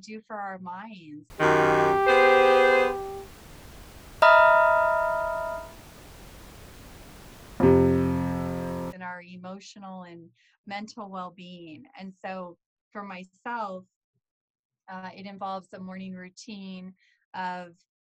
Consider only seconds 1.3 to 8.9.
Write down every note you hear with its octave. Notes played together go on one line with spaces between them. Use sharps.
F#2 D#3 G4
B3 G#4 C5
D#5 E5 A#5 B5 D#6 F6
F2 C3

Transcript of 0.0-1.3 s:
do for our minds